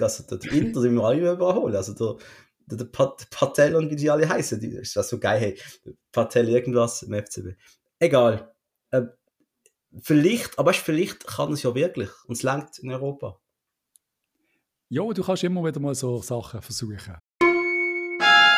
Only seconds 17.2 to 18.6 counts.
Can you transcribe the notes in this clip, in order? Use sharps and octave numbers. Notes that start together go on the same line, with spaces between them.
F4 C#7
F5 G#5 E6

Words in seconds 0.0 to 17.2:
Also, die Inter sind wir alle überholen. Also, der, der Pat Patel und wie die alle heißen, die, ist das so geil, hey, Patel irgendwas im FCB. Egal. Äh, vielleicht, aber vielleicht kann es ja wirklich und es langt in Europa. Ja, du kannst immer wieder mal so Sachen versuchen.